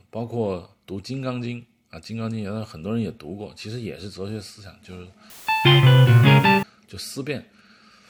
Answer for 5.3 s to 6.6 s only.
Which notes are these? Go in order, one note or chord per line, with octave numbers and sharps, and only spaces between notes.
A5
C#3 F4 G5 C6
C3 B4
A#2 F#4
C#3 G#3 C#4 G#4 A#4
G3 A5